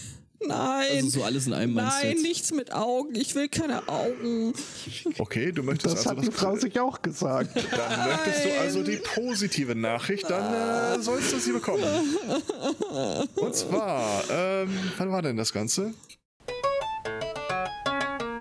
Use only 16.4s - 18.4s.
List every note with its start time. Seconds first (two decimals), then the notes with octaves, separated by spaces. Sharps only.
16.48 B4
16.63 C#5
16.81 A5
17.05 A2
17.21 E4
17.36 D4
17.49 F#3
17.65 G#5
17.86 C#4
18.01 C#4
18.20 A#3